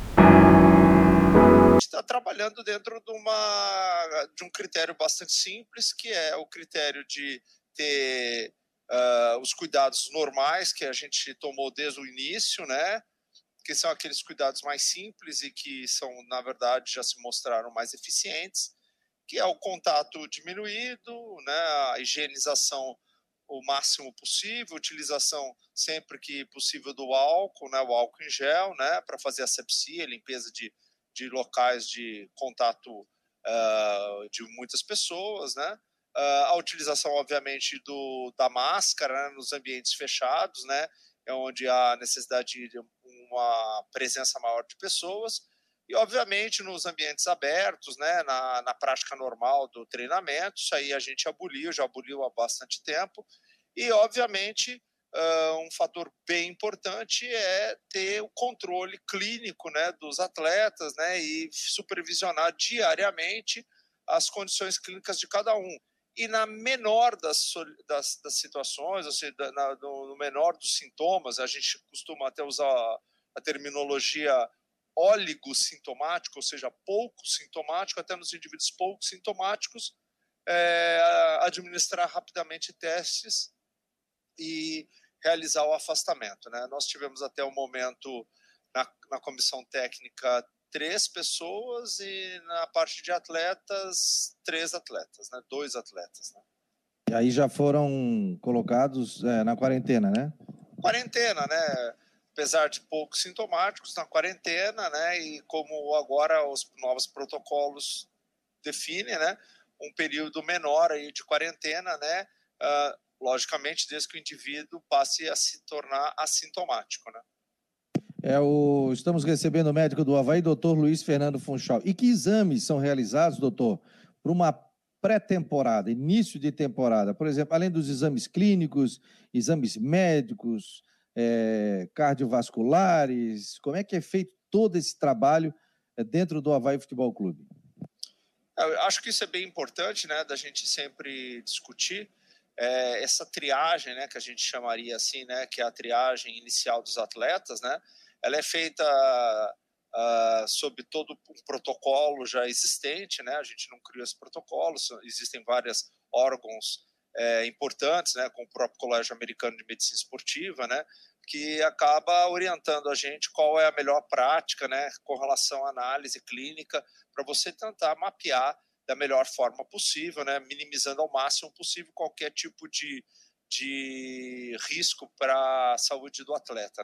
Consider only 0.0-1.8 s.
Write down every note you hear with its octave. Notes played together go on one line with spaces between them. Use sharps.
G#1 F#2 E3
F#2 E3 G#3 B3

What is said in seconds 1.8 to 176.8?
está trabalhando dentro de, uma, de um critério bastante simples, que é o critério de ter uh, os cuidados normais que a gente tomou desde o início, né? Que são aqueles cuidados mais simples e que são, na verdade, já se mostraram mais eficientes, que é o contato diminuído, né? a higienização o máximo possível, utilização sempre que possível do álcool, né, o álcool em gel, né, para fazer asepsia, limpeza de, de locais de contato uh, de muitas pessoas, né, uh, a utilização, obviamente, do, da máscara né, nos ambientes fechados, né, é onde há necessidade de uma presença maior de pessoas, e, obviamente, nos ambientes abertos, né, na, na prática normal do treinamento, isso aí a gente aboliu, já aboliu há bastante tempo. E, obviamente, uh, um fator bem importante é ter o controle clínico né, dos atletas né, e supervisionar diariamente as condições clínicas de cada um. E na menor das, das, das situações, ou seja, na, no, no menor dos sintomas, a gente costuma até usar a terminologia sintomático, ou seja, pouco sintomático, até nos indivíduos pouco sintomáticos, é, administrar rapidamente testes e realizar o afastamento. Né? Nós tivemos até o momento, na, na comissão técnica, três pessoas e na parte de atletas, três atletas, né? dois atletas. Né? E aí já foram colocados é, na quarentena, né? Quarentena, né? apesar de poucos sintomáticos, na quarentena, né? E como agora os novos protocolos definem, né? Um período menor aí de quarentena, né? Uh, logicamente, desde que o indivíduo passe a se tornar assintomático, né? É o... Estamos recebendo o médico do Havaí, doutor Luiz Fernando Funchal. E que exames são realizados, doutor, para uma pré-temporada, início de temporada? Por exemplo, além dos exames clínicos, exames médicos, é, cardiovasculares? Como é que é feito todo esse trabalho é, dentro do Havaí Futebol Clube? Eu acho que isso é bem importante, né, da gente sempre discutir é, essa triagem, né, que a gente chamaria assim, né, que é a triagem inicial dos atletas, né, ela é feita uh, sob todo um protocolo já existente, né, a gente não criou esse protocolo, existem vários órgãos é, importantes, né, com o próprio Colégio Americano de Medicina Esportiva, né, que acaba orientando a gente qual é a melhor prática, né, com relação à análise clínica, para você tentar mapear da melhor forma possível, né, minimizando ao máximo possível qualquer tipo de, de risco para a saúde do atleta.